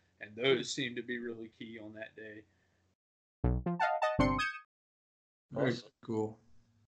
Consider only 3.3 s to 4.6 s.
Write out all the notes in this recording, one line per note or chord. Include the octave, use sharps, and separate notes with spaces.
B1
F3
D#5 F5 F#5 A5
D#5 F#5 A5
G1 C3 C4 D4 C6 C#7
D#6 G6 G#6 C#7 D#7 E7